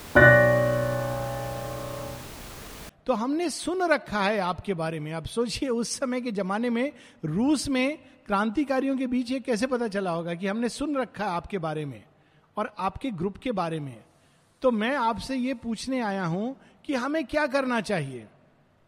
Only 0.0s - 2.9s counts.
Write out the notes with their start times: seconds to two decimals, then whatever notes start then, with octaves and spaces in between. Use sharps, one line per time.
0.15 B1 F#4 D5 F#6 A6 A#6